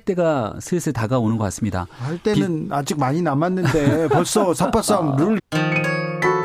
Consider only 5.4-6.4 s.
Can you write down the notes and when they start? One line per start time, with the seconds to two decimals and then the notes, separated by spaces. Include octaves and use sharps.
5.52 D#3 F3
5.72 C#7 D#7
5.84 C#5
6.22 F#4 A4 B5 B6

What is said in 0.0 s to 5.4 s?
때가 슬슬 다가오는 것 같습니다. 할 때는 비... 아직 많이 남았는데 벌써 삽바싸움 룰